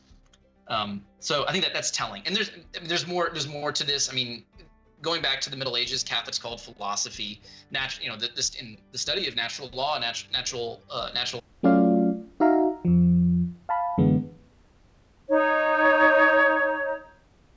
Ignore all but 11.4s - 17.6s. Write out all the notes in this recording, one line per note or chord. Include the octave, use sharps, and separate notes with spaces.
F#3 A3 C#4 F4 D5 F5
D#4 F#4 E5 F5 A#5
F2 F3
F5 A5 B5
F#2 D3 E3 G#3 B3
D#4 C#5